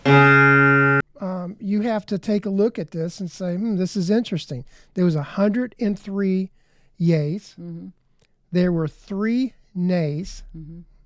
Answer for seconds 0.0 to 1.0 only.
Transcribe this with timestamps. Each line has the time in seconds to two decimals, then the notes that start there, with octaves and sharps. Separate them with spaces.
0.05 C#3